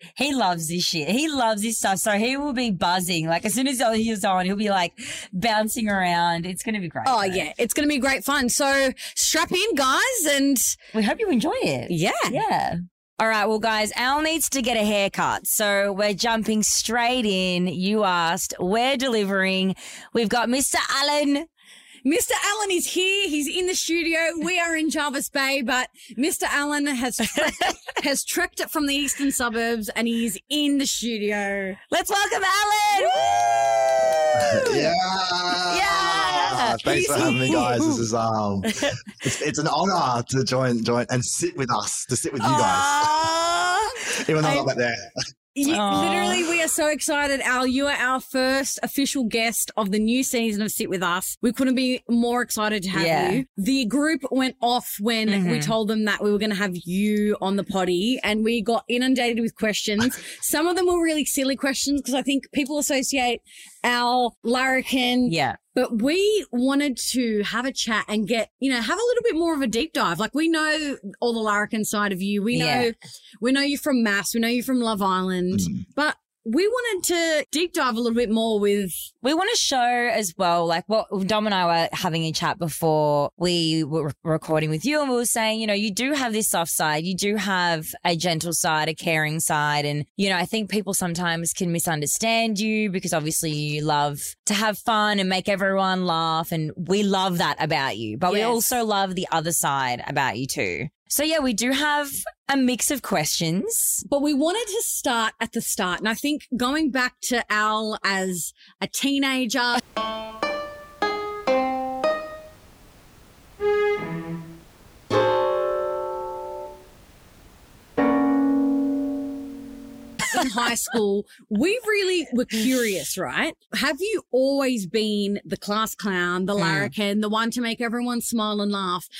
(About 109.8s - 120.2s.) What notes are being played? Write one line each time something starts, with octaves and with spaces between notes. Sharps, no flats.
A3
D5
G#4
C4
D#5
G#4
E3
D4 F#4 G#4 A4 C5
A#3 C#4 B4 D5 F#5 A#6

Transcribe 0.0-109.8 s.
he loves this shit. He loves this stuff. So he will be buzzing. Like as soon as he's on, he'll be like bouncing around. It's going to be great. oh though. yeah, it's going to be great fun. So strap in guys and We hope you enjoy it. yeah. Yeah. All right. Well, guys, Al needs to get a haircut. So we're jumping straight in. You asked. We're delivering. We've got Mr. Allen. Mr. Allen is here. He's in the studio. We are in Jervis Bay, but Mr. Allen has trekked, has trekked it from the eastern suburbs and he's in the studio. Let's welcome Alan. yeah. Yeah. Thanks for having me, guys. This is um, it's, it's an honor to join join and sit with us, to sit with you guys, Aw. even though I'm not there. You- literally, we are so excited, Al. You are our first official guest of the new season of Sit With Us. We couldn't be more excited to have Yeah. you. The group went off when we told them that we were going to have you on the potty and we got inundated with questions. Some of them were really silly questions because I think people associate Al, Larrikin, Yeah. But we wanted to have a chat and get, you know, have a little bit more of a deep dive. Like we know all the larrikin side of you. We know, Yeah. we know you from MAFS. We know you from Love Island, mm. but we wanted to deep dive a little bit more with, We want to show as well, like what Dom and I were having a chat before we were recording with you and we were saying, you know, you do have this soft side. You do have a gentle side, a caring side. And, you know, I think people sometimes can misunderstand you because obviously you love to have fun and make everyone laugh. And we love that about you, but we also love the other side about you too. So yeah, we do have a mix of questions. but we wanted to start at the start. And I think going back to Al as a teenager